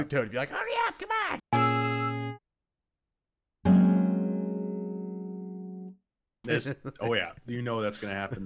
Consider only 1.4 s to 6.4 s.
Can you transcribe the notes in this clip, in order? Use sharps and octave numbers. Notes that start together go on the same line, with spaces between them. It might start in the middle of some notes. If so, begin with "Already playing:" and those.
A#2 C#4 G#4 G#5 E6
F#3 G#3 A#3 C4 C#4 G#4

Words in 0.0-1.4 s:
Be like hurry up, come on.